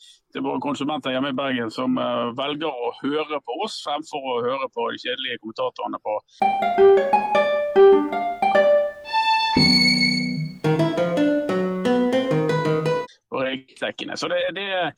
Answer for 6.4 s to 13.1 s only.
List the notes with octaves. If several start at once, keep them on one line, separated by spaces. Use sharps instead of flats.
G5
F5
G4
C#5
G#5
D5
G4
D4
F5
G5
D5
A5
D#3 F#3 B3 C#7
D#3
E4
F3
D4
F#3
B3
C4
D#3
B4
D#3
B4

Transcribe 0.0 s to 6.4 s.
til våre konsumenter hjemme i Bergen som eh, velger å høre på oss fremfor å høre på de kjedelige kommentatorene på,